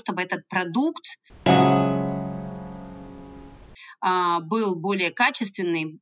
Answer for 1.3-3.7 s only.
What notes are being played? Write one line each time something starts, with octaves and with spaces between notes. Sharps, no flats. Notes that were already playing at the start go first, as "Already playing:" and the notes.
C#3 F3 F#3 G#3 E5 F#5 D#6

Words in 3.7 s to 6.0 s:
а, был более качественный,